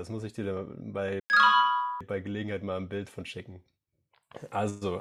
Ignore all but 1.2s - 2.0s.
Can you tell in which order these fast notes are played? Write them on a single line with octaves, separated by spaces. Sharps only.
G#6 D#6 F6 C#6 B5